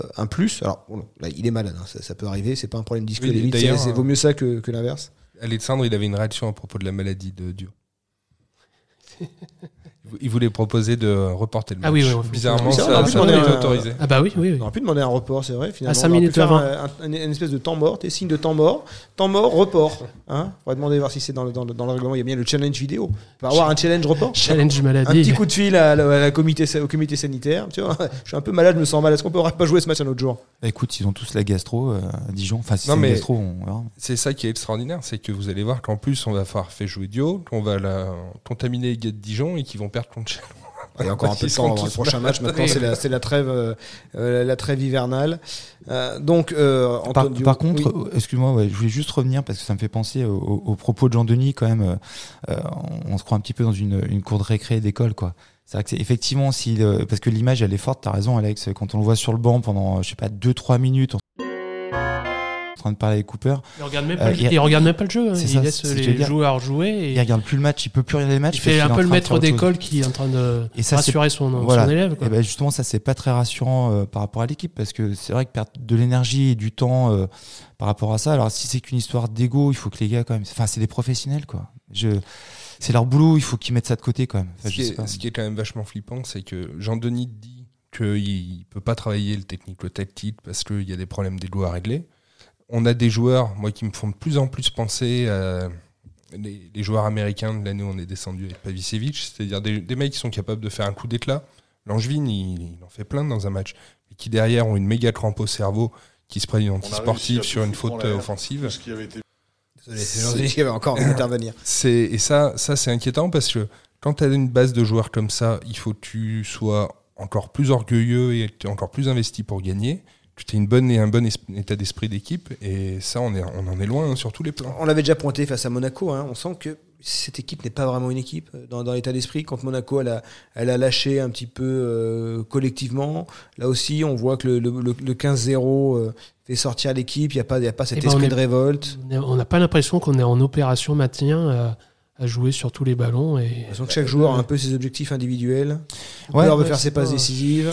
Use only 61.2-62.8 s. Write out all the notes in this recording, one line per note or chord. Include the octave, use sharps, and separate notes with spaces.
F#3 C4 A#4
C#2 B2 B3 F4 C#5
C4 F4 D#5 C6